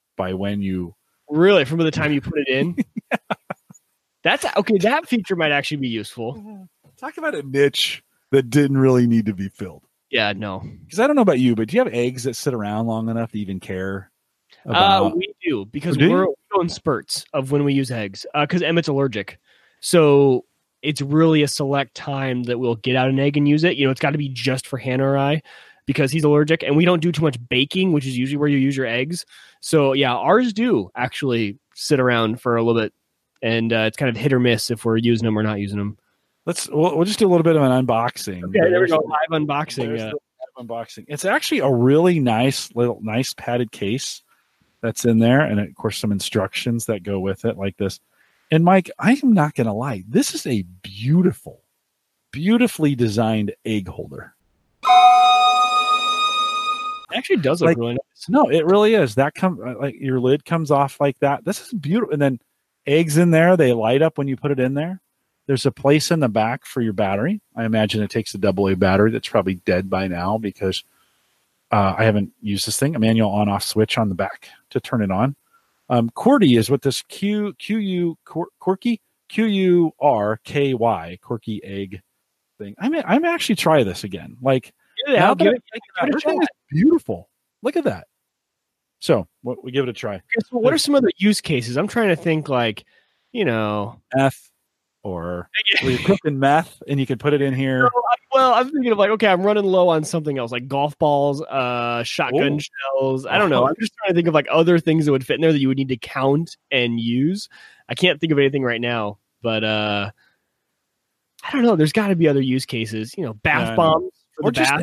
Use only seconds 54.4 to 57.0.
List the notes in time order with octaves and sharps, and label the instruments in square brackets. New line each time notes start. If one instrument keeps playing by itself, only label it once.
[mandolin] F#5 C6 E6 [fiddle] D#6